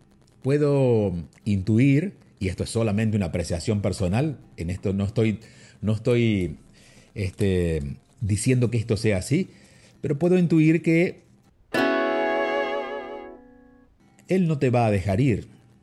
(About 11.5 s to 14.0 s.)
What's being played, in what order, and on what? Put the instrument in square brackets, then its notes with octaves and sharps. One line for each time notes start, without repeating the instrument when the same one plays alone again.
[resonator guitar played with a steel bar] B3 C#4 [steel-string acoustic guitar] E4 F#4 [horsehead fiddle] G#4 C#5